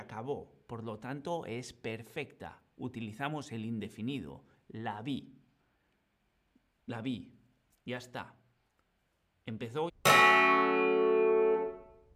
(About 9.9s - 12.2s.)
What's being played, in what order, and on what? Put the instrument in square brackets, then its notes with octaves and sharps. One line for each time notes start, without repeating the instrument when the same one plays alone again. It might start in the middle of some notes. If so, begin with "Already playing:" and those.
[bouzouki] F#3 A3 B3 C#4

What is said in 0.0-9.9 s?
acabó. Por lo tanto, es perfecta. Utilizamos el indefinido. La vi. La vi. Ya está. Empezó